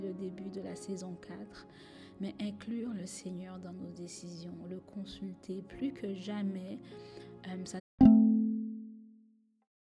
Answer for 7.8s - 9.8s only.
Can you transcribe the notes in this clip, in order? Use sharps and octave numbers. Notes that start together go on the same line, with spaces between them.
A3 A#3 C4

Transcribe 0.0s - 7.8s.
le début de la saison 4, mais inclure le Seigneur dans nos décisions, le consulter plus que jamais. Euh, ça